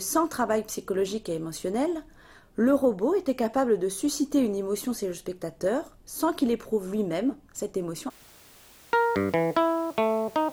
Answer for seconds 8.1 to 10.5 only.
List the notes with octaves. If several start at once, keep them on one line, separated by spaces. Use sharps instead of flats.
A#4
G2
E3
E4
A3
D#4